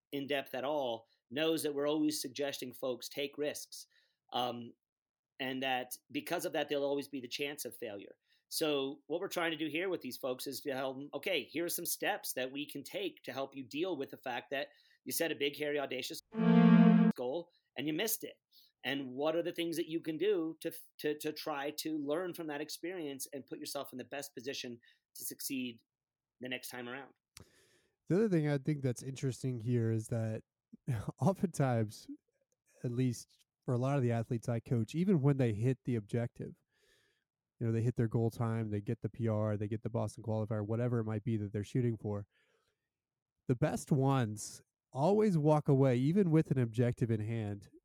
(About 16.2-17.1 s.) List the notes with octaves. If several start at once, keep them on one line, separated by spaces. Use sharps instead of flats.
F3 A3 A#3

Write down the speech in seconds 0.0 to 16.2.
in depth at all knows that we're always suggesting folks take risks. Um, and that because of that, there'll always be the chance of failure. So what we're trying to do here with these folks is to help them, okay, here are some steps that we can take to help you deal with the fact that you set a big, hairy, audacious